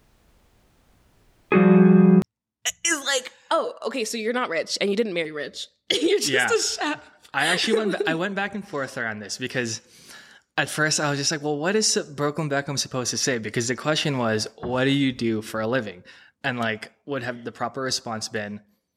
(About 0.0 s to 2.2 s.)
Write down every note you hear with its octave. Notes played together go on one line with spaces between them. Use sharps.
F3 G3 F#4 G#4